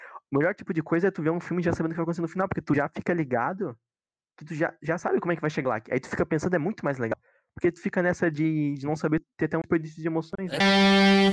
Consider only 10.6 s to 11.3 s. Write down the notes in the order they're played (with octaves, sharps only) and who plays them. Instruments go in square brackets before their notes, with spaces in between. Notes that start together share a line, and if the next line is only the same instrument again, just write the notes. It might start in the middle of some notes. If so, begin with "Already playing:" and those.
Already playing: [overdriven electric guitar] G3